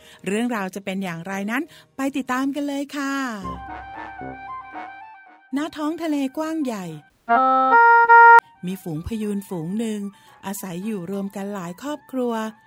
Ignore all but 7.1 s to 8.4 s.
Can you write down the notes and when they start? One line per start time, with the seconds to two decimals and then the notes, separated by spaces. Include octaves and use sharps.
7.29 A#3
7.35 C4
7.71 A#4
8.08 A#4